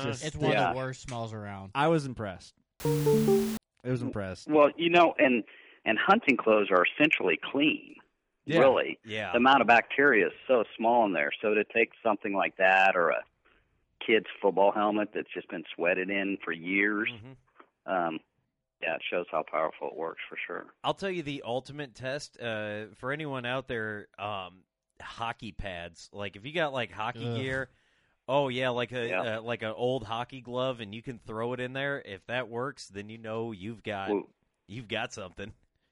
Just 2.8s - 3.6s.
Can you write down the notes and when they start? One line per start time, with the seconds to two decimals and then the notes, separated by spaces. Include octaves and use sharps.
2.85 D3 A#4
3.06 A4
3.13 A3
3.28 G4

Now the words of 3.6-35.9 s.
I was impressed. Well, you know, and and hunting clothes are essentially clean. Yeah. Really, Yeah. the amount of bacteria is so small in there. So to take something like that or a kid's football helmet that's just been sweated in for years, Mhm. um, yeah, it shows how powerful it works for sure. I'll tell you the ultimate test uh, for anyone out there. Um, hockey pads. Like if you got like hockey Ugh. gear. Oh yeah, like a Yeah. uh, like an old hockey glove, and you can throw it in there. If that works, then you know you've got Well, you've got something.